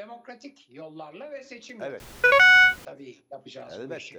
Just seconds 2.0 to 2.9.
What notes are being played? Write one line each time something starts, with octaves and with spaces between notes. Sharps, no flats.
B4
C#5
F#5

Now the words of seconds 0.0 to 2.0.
demokratik yollarla ve seçimle Evet.